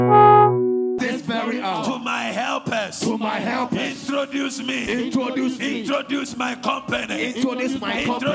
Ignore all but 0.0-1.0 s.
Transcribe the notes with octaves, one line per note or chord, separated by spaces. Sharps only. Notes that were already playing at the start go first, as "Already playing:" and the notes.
Already playing: B2
G#4